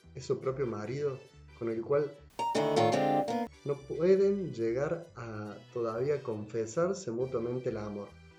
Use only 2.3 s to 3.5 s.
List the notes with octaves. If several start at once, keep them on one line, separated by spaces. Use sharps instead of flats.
A#5
D2 D3 D#3 D#4 E4
A2 D#3 F4 A4
D3 G#3 C4 D4 F4 G4
A#3 B3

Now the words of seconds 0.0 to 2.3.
es su propio marido, con el cual